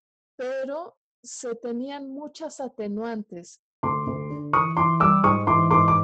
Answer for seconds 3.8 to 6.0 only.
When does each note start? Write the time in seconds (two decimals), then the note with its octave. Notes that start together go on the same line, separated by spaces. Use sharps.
3.83 D2 C6 D6
4.07 D2
4.30 D3
4.53 E3 C#6 D#6
4.77 E3 C6 D6
5.00 G3 D6 E6
5.24 G#2 C#6 D#6
5.47 E3 C6 D6
5.71 G#2 C6 D6
5.88 D6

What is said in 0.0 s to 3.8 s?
pero se tenían muchas atenuantes